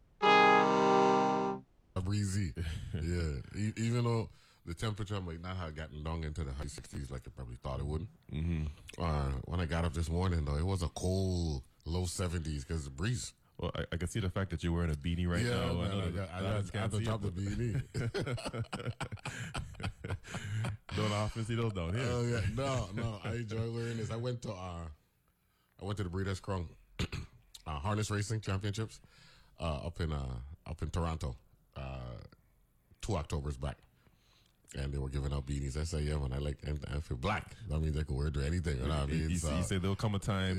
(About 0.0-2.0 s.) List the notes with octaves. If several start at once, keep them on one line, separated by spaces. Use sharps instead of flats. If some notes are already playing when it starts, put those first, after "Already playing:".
C3 D#3 G3 G#4